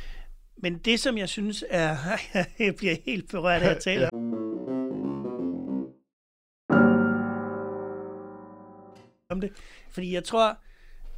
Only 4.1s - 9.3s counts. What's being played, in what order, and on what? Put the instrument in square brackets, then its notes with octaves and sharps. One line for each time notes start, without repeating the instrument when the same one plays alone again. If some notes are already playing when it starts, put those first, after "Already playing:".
[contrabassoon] A#2
A2
B1
C3
G#1
C#2
B2
F2
F1
C2
[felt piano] G#1 F#3 G3 A#3 F6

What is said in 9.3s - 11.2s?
om det, fordi jeg tror,